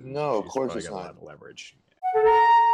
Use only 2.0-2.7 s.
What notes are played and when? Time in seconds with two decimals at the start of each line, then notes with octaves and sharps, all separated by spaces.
2.03 F#5
2.13 A4
2.24 A#5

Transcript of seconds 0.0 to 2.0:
No, of course it's got not. A lot of leverage.